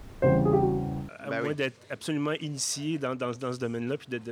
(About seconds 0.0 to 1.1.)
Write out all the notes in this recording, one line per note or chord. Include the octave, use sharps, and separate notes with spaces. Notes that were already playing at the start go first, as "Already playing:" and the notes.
E2 C#3 E3 G3 C4 C5
G#4
G4
F#4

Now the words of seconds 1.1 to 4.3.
ben moins d'être absolument initié dans, dans, dans ce domaine-là, puis